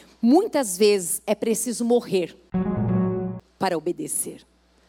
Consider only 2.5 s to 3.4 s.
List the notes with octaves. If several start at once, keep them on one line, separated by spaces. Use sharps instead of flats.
F#3
G#3
A#2
F#3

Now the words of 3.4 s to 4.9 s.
para obedecer.